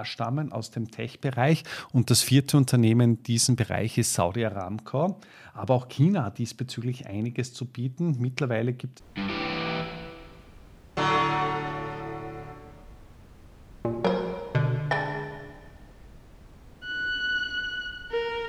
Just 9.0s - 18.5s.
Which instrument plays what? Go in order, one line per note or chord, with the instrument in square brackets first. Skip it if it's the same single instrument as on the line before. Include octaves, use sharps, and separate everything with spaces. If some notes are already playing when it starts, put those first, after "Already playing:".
[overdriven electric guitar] G2
E3 G4
[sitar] A2 D3 F#3
[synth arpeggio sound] A#2
[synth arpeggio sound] F#3 [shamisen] A#4 C5
[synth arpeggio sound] B2 [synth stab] D3
[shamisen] G#3 D4 G5 [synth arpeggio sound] A6
[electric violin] F#6
A#4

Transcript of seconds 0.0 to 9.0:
stammen, aus dem Tech-Bereich. Und das vierte Unternehmen in diesem Bereich ist Saudi Aramco. Aber auch China hat diesbezüglich einiges zu bieten. Mittlerweile gibt